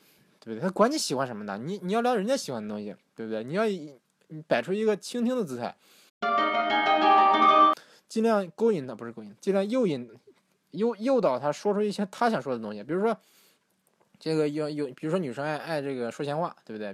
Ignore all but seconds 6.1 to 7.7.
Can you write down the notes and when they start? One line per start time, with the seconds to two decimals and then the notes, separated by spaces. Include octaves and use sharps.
6.22 D5 F5
6.38 D#4 D#5
6.54 D#5 F5
6.70 D#4 G#5
6.86 D#5 G5
7.01 G4 G#5
7.18 D5 A#5
7.33 D#4 D6
7.42 D#6
7.49 D#5 D6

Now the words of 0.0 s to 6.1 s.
对不对？她管你喜欢什么呢？你你要聊人家喜欢的东西，对不对？你要摆出一个倾听的姿态。